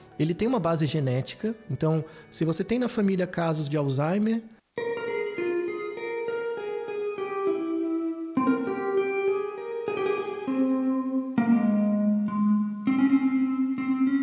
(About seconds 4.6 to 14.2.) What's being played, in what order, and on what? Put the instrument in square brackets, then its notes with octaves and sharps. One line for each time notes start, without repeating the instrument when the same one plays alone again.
[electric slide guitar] A#4
A#4
G#4
F4
G#4
A#4
A#4
G#4
G#4
G4
E4
C4
A#4
G4
G4
G#4
A#4
G#4
G4
G#4
G#4
C4
A#3
G#3
G#3
C4
C#4
C4
C4
C#4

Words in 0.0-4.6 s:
ele tem uma base genética. Então, se você tem na família casos de Alzheimer,